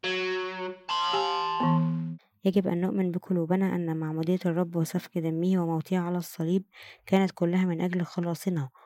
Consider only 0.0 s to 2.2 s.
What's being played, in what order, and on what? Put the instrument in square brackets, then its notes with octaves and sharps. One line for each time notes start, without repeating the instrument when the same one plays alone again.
[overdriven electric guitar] F#3
A5 C6
[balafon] G4 G#5
E3 B3